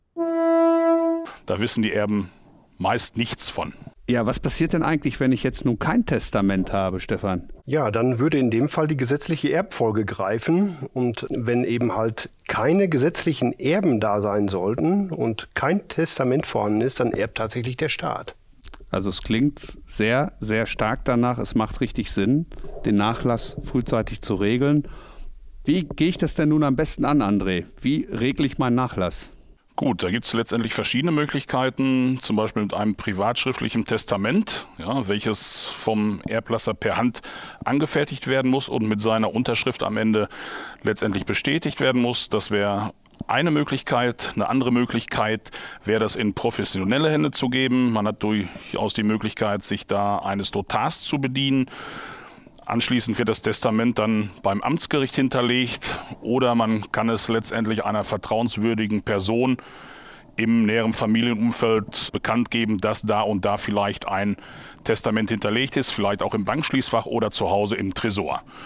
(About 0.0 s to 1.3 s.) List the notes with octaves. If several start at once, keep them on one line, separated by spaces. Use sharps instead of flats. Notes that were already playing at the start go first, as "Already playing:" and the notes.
E4